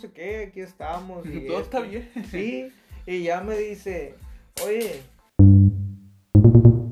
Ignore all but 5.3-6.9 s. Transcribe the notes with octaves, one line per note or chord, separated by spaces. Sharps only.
G2
G#2
A#2
A#2
A#2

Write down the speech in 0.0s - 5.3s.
sé qué, aquí estamos. y Todo esto". está bien. Sí, y ya me dice, oye,